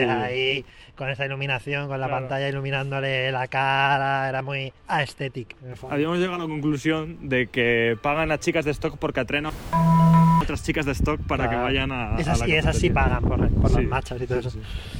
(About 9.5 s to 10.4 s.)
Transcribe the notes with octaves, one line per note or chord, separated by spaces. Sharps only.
E3 B5
E3
B5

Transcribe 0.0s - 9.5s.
ahí con esa iluminación, con la Claro. pantalla iluminándole la cara. Era muy aesthetic. Habíamos llegado a la conclusión de que pagan a chicas de stock porque atraen a